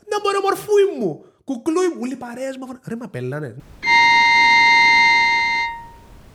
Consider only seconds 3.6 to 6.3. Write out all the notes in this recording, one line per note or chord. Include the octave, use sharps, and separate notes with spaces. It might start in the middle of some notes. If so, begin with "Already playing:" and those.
A#5 C7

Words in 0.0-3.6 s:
να μπορώ μορφούι μου, κουκλούι μου, όλοι οι παρέες μου». Ρε, μα πελάνε.